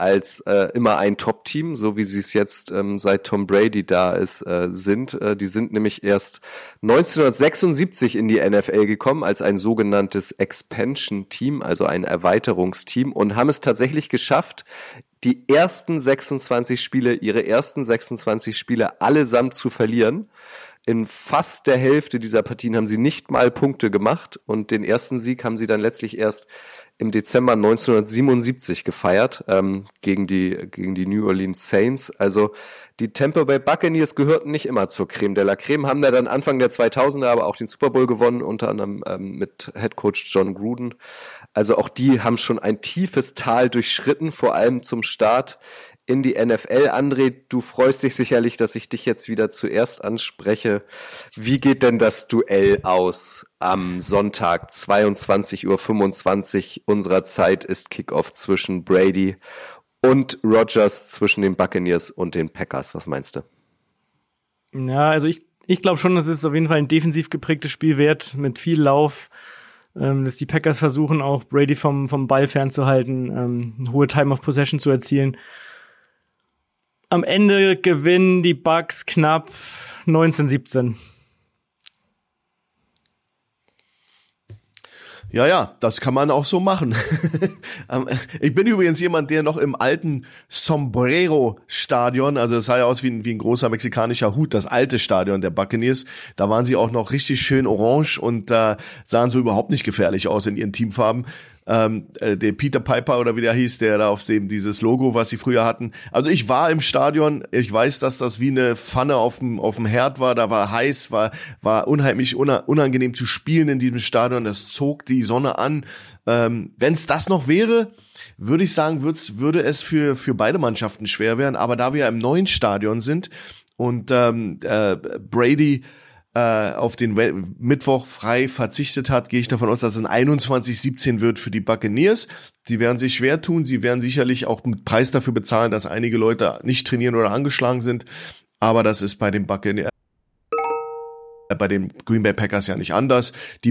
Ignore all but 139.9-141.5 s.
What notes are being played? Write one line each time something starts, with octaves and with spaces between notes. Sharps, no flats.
A#4
G5
A#5
A#4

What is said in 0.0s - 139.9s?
als äh, immer ein Top-Team, so wie sie es jetzt ähm, seit Tom Brady da ist, äh, sind. Äh, die sind nämlich erst 1976 in die NFL gekommen als ein sogenanntes Expansion-Team, also ein Erweiterungsteam und haben es tatsächlich geschafft, die ersten 26 Spiele, ihre ersten 26 Spiele allesamt zu verlieren. In fast der Hälfte dieser Partien haben sie nicht mal Punkte gemacht und den ersten Sieg haben sie dann letztlich erst im Dezember 1977 gefeiert ähm, gegen die gegen die New Orleans Saints. Also die Tampa Bay Buccaneers gehörten nicht immer zur Creme de la Creme, haben da dann Anfang der 2000er aber auch den Super Bowl gewonnen, unter anderem ähm, mit Head Coach John Gruden. Also auch die haben schon ein tiefes Tal durchschritten, vor allem zum Start in die NFL. André, du freust dich sicherlich, dass ich dich jetzt wieder zuerst anspreche. Wie geht denn das Duell aus am Sonntag 22.25 Uhr unserer Zeit ist Kickoff zwischen Brady und Rogers zwischen den Buccaneers und den Packers. Was meinst du? Ja, also ich, ich glaube schon, dass es auf jeden Fall ein defensiv geprägtes Spiel wird mit viel Lauf, ähm, dass die Packers versuchen, auch Brady vom, vom Ball fernzuhalten, ähm, eine hohe Time of Possession zu erzielen. Am Ende gewinnen die Bucks knapp 1917. Ja, ja, das kann man auch so machen. Ähm, ich bin übrigens jemand, der noch im alten Sombrero-Stadion, also das sah ja aus wie ein, wie ein großer mexikanischer Hut, das alte Stadion der Buccaneers, da waren sie auch noch richtig schön orange und äh, sahen so überhaupt nicht gefährlich aus in ihren Teamfarben ähm, äh, der Peter Piper oder wie der hieß, der da auf dem dieses Logo, was sie früher hatten. Also ich war im Stadion, ich weiß, dass das wie eine Pfanne auf dem auf dem Herd war, da war heiß, war war unheimlich unangenehm zu spielen in diesem Stadion, das zog die Sonne an. Ähm, Wenn es das noch wäre, würde ich sagen, würde es für für beide Mannschaften schwer werden. Aber da wir ja im neuen Stadion sind und ähm, äh, Brady äh, auf den Mittwoch frei verzichtet hat, gehe ich davon aus, dass es ein 21-17 wird für die Buccaneers. Sie werden sich schwer tun, sie werden sicherlich auch einen Preis dafür bezahlen, dass einige Leute nicht trainieren oder angeschlagen sind. Aber das ist bei den, Buccaneers,